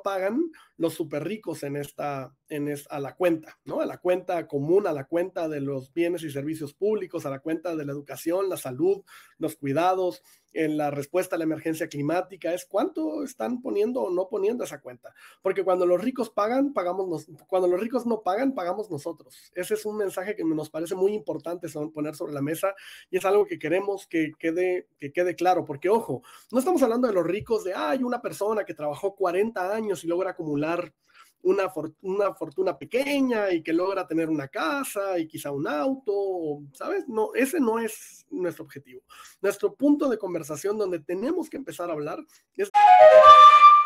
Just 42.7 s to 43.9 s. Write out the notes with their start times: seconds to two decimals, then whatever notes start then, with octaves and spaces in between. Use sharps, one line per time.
42.75 G#5
42.87 F#5
42.98 D#5
43.10 C5
43.22 D6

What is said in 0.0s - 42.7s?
pagan los super ricos en esta, en a la cuenta, ¿no? A la cuenta común, a la cuenta de los bienes y servicios públicos, a la cuenta de la educación, la salud, los cuidados, en la respuesta a la emergencia climática, es cuánto están poniendo o no poniendo esa cuenta. Porque cuando los ricos pagan, pagamos, cuando los ricos no pagan, pagamos nosotros. Ese es un mensaje que nos parece muy importante poner sobre la mesa y es algo que queremos que quede, que quede claro. Porque, ojo, no estamos hablando de los ricos de, hay una persona que trabajó 40 años y logra acumular una, una, fortuna pequeña y que logra tener una casa y quizá un auto, ¿sabes? No, ese no es nuestro objetivo. Nuestro punto de conversación donde tenemos que empezar a hablar es